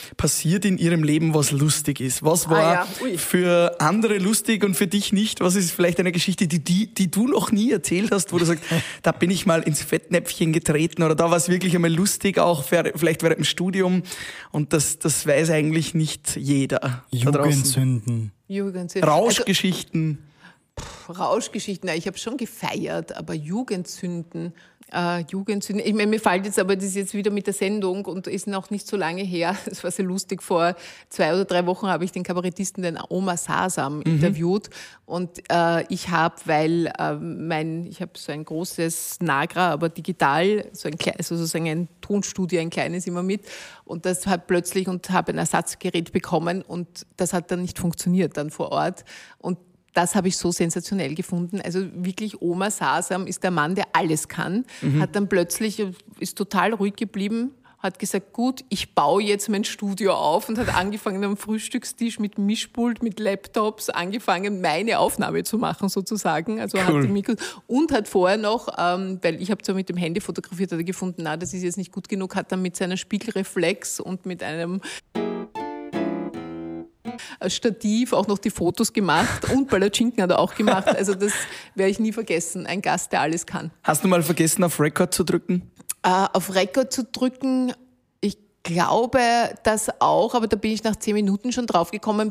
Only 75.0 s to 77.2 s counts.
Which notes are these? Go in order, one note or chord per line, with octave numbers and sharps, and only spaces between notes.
F#3 A#3 E4 G4 G#4 D#5
D4 F4 A4 A5
F3 G#3 C#4 D4 E4 B4
E2 C4
A#3 B3